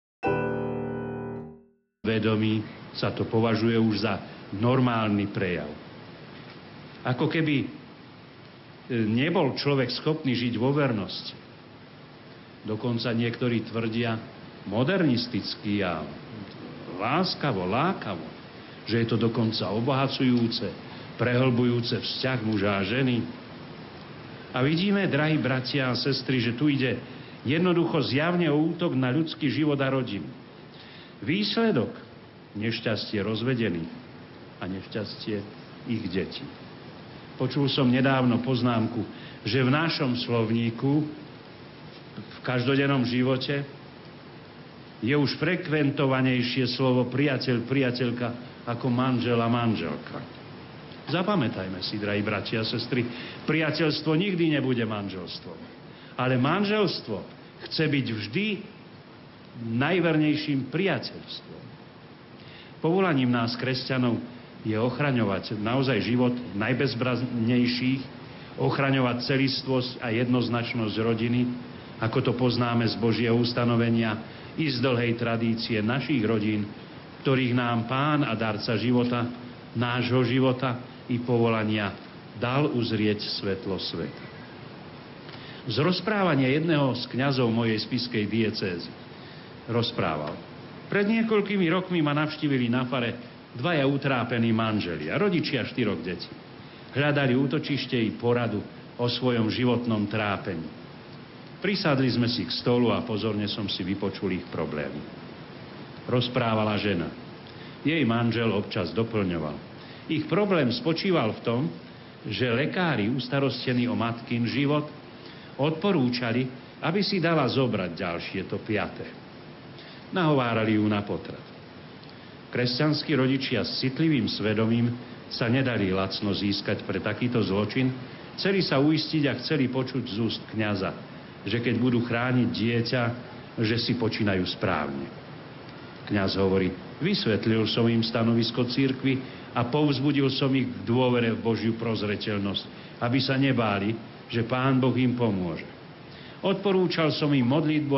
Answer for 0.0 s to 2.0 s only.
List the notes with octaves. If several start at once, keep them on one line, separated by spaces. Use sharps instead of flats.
D#1 D4 B4 G5 E7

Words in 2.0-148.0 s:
vedomí sa to považuje už za normálny prejav. Ako keby e, nebol človek schopný žiť vo vernosti. Dokonca niektorí tvrdia modernisticky a láskavo, lákavo, že je to dokonca obohacujúce, prehlbujúce vzťah muža a ženy. A vidíme, drahí bratia a sestry, že tu ide jednoducho zjavne o útok na ľudský život a rodinu. Výsledok nešťastie rozvedených a nešťastie ich detí. Počul som nedávno poznámku, že v našom slovníku v každodennom živote je už frekventovanejšie slovo priateľ, priateľka ako manžel a manželka. Zapamätajme si, drahí bratia a sestry, priateľstvo nikdy nebude manželstvom. Ale manželstvo chce byť vždy najvernejším priateľstvom. Povolaním nás, kresťanov, je ochraňovať naozaj život najbezbraznejších, ochraňovať celistvosť a jednoznačnosť rodiny, ako to poznáme z Božieho ustanovenia i z dlhej tradície našich rodín, ktorých nám Pán a darca života, nášho života i povolania dal uzrieť svetlo sveta. Z rozprávania jedného z kňazov mojej spiskej diecézy rozprával. Pred niekoľkými rokmi ma navštívili na fare dvaja utrápení manželia, rodičia štyroch detí. Hľadali útočište i poradu o svojom životnom trápení. Prisadli sme si k stolu a pozorne som si vypočul ich problémy. Rozprávala žena. Jej manžel občas doplňoval. Ich problém spočíval v tom, že lekári ustarostení o matkin život odporúčali, aby si dala zobrať ďalšie to piaté. Nahovárali ju na potrat. Kresťanskí rodičia s citlivým svedomím sa nedali lacno získať pre takýto zločin, chceli sa uistiť a chceli počuť z úst kniaza, že keď budú chrániť dieťa, že si počínajú správne. Kňaz hovorí, vysvetlil som im stanovisko církvy a povzbudil som ich k dôvere v Božiu prozreteľnosť, aby sa nebáli, že Pán Boh im pomôže. Odporúčal som im modlitbu